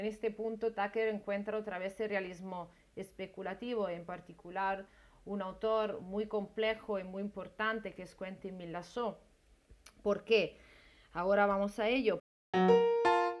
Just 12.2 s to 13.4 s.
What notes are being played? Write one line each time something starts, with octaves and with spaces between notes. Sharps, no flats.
F#3
A#4
F4 A5